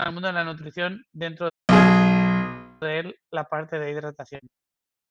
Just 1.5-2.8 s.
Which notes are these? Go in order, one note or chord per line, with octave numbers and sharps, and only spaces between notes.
B1 G#4